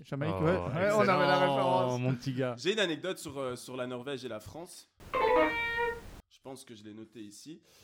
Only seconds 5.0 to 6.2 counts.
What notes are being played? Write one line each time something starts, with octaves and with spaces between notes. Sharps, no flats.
C5
A4
B4
D#4
A#4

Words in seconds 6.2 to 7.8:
Je pense que je l'ai noté ici.